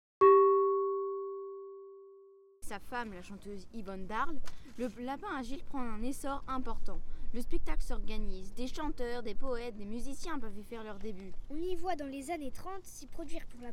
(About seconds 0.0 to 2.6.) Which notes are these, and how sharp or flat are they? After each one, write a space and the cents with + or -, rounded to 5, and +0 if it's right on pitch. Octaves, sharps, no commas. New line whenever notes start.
G4 +0 C#6 +0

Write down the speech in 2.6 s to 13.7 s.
sa femme, la chanteuse Yvonne Darle, le lapin agile prend un essor important. Le spectacle s'organise, des chanteurs, des poètes, des musiciens peuvent y faire leur début. On y voit dans les années 30 s'y produire pour la